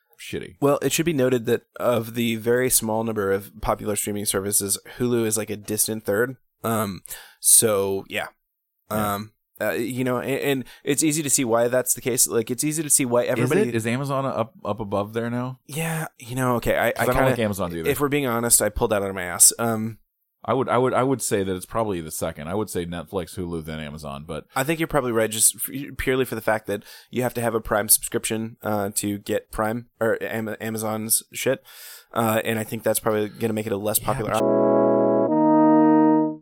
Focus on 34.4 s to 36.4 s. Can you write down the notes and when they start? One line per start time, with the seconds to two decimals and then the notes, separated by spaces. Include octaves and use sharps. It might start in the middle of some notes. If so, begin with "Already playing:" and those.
Already playing: B2 G#3 C#4 E4
35.28 D#3 A#3 D#4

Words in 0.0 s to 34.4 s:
shitty. Well, it should be noted that of the very small number of popular streaming services, Hulu is like a distant third. Um, so yeah, Yeah. um, uh, you know, and, and it's easy to see why that's the case. Like, it's easy to see why everybody. is, it? is Amazon up up above there now? yeah, you know, okay. I, I I, don't like of. Amazon either. If we're being honest, I pulled that out of my ass. Um, I would I would I would say that it's probably the second. I would say Netflix, Hulu, then Amazon. But I think you're probably right, just f- purely for the fact that you have to have a Prime subscription uh, to get Prime or Am- Amazon's shit, uh, and I think that's probably going to make it a less popular yeah, you